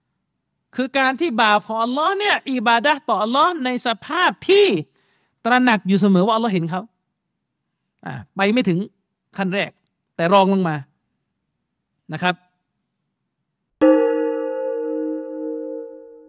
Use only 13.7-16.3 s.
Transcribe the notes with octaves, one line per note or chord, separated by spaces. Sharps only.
D#4 A#4 C5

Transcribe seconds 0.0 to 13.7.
คือการที่บ่าปของอัลลอฮ์เนี่ยอิบาดะต่ออัลลอฮ์ในสภาพที่ตระหนักอยู่เสมอว่าอัลลอฮ์เห็นเขาอ่าไปไม่ถึงขั้นแรกแต่รองลงมานะครับ